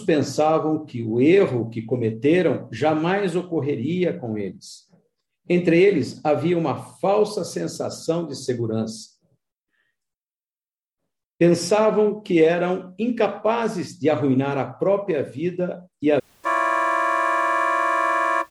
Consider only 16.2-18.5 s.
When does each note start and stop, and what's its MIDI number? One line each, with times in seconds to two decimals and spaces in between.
16.45 18.41 64
16.45 18.41 65
16.45 18.41 73
16.45 18.41 74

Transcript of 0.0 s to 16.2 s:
pensavam que o erro que cometeram jamais ocorreria com eles. Entre eles havia uma falsa sensação de segurança. Pensavam que eram incapazes de arruinar a própria vida e a